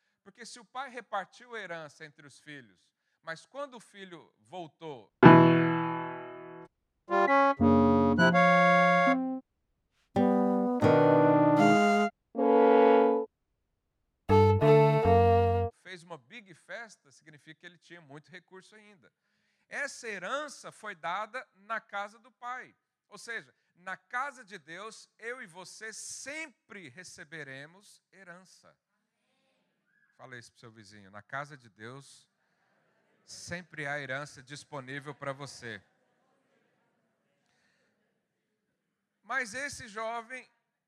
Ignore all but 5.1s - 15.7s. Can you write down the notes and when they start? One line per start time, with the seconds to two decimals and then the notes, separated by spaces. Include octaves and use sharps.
5.23 B2 E3
7.10 G3 F4
7.28 C#4 B6
7.59 F#2 C#3 A#3 D4
8.18 C3 F3 E4 F#6
8.34 C#5 F5
9.07 C4
10.16 G3 B3
10.82 B2 D#3 D4 B4
11.58 G#3 F5
12.37 A#3 C#4 A4 B4
14.29 G2 A4
14.62 D3 A3 A4
15.05 F#2 A#3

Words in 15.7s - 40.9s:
fez uma big festa, significa que ele tinha muito recurso ainda. Essa herança foi dada na casa do pai. Ou seja, na casa de Deus, eu e você sempre receberemos herança. Fala isso para o seu vizinho. Na casa de Deus, sempre há herança disponível para você. Mas esse jovem